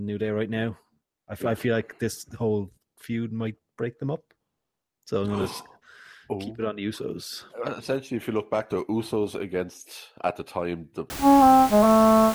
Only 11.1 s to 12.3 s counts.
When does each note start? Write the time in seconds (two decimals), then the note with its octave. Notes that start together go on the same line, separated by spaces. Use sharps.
11.20 C#4
11.41 C4
11.72 G#3
11.84 A3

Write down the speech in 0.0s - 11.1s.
New Day right now. I feel like this whole feud might break them up. So I'm going to keep it on the Usos. Essentially, if you look back to Usos against, at the time, the